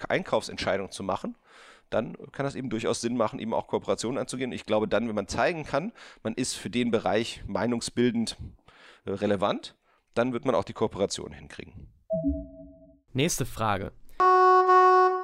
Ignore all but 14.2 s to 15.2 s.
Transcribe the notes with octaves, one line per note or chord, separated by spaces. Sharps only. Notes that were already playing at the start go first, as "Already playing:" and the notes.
Already playing: F#4
F#4